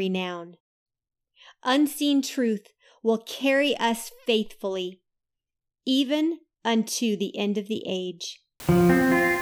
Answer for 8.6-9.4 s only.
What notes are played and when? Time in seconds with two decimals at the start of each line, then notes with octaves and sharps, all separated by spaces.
8.69 F3
8.89 C4
9.12 F4